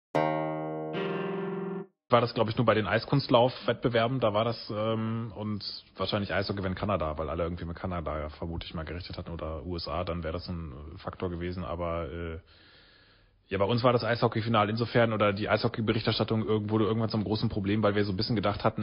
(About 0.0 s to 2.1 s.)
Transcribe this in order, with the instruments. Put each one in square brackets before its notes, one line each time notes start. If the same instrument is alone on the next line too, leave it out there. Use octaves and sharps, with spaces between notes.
[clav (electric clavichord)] D#2 [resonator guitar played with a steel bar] D#3
[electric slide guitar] F3 G3